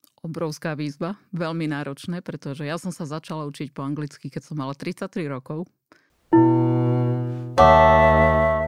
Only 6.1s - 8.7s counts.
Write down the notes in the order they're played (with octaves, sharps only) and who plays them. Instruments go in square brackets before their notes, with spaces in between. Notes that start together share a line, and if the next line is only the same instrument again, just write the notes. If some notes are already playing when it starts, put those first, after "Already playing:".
[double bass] B2 [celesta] E4
[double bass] D#2 [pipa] A3 [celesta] C#5 F#5 D6 [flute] E5